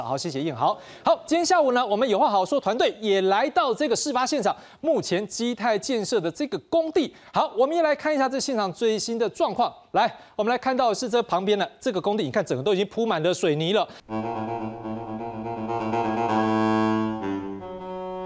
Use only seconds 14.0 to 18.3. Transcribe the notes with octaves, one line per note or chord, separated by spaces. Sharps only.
A2
A#2
A2
A#2
A2
A#2
A2
A#2
A2
A#2
A2
A#2
A2
A#2
A2
A#2
A2
A#2
A2
G2
G2
F#3
F#3